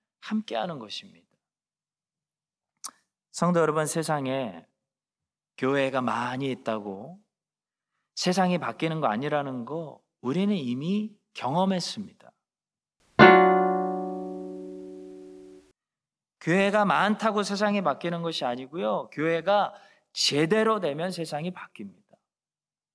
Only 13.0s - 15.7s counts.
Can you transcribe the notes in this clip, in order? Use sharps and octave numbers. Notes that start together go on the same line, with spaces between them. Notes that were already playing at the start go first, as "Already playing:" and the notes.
F#3 D4 F4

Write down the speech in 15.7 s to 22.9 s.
교회가 많다고 세상이 바뀌는 것이 아니고요. 교회가 제대로 되면 세상이 바뀝니다.